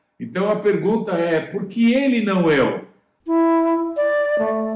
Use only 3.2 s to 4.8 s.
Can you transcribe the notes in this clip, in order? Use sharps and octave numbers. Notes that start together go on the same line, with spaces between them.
E4
D5
A3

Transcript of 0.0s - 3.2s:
Então a pergunta é: por que ele não eu?